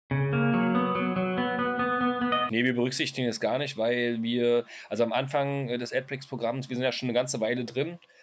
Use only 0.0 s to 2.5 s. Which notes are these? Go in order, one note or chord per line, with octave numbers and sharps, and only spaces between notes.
C#3
A#3
F#3
B3
F#3
F#3
B3
B3
B3
B3
B3
D#5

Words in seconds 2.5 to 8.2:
Nee, wir berücksichtigen es gar nicht, weil wir also am Anfang des Adbreaks-Programms, wir sind ja schon eine ganze Weile drin,